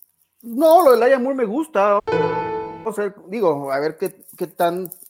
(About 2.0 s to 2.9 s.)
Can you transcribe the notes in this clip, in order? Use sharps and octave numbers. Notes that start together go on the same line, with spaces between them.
A4
E3 B4
A4